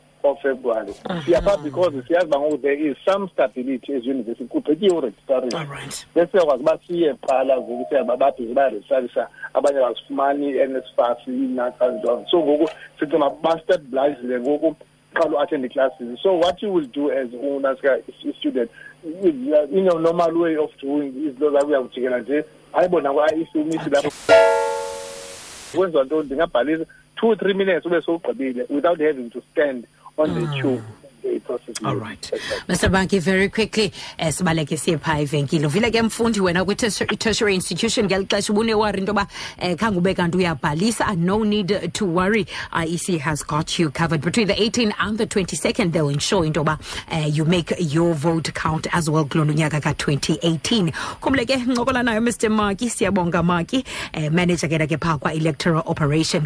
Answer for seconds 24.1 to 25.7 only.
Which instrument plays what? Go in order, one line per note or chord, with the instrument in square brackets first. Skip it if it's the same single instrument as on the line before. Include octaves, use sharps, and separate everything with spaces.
[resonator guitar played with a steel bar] A#4 C#5 E5 A5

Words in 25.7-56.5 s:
kwenziwa ntoni? Ndingabhalisa two three minutes ube sowugqibile without having to stand on the hmm. queue all right. Mr Maki very quickly um sibaleke siye phaa evenkile uvile ke mfundi wena kwi-tertiary institution ngeli xesha ubunewari into yoba um khange ube kanti uyabhalisa no need to worry iec has got you covered. Between the 18 and the 22nd they'll ensure into yoba uh, you make your vote count as well kulona unyaka ka-2018 khumle ke ncokola nayo mr maki siyabonga maki um manager ke ke phaa kwa-electoral operation.